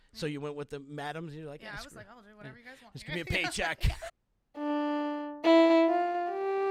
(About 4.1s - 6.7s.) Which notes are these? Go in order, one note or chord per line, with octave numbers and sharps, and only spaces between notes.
D4
E4
F4
G4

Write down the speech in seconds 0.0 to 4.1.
So you went with the Madams? You're like, yeah, I was like. I'll do whatever you guys want. Just give me a paycheck. yeah,